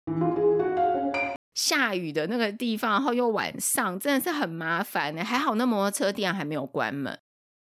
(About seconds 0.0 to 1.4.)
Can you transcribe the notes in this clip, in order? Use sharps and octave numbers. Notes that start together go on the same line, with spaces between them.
E3
F4
G#4
F#4
F5
C#4
D7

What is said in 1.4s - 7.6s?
下雨的那个地方，然后又晚上，真的是很麻烦呢。还好那摩托车店还没有关门，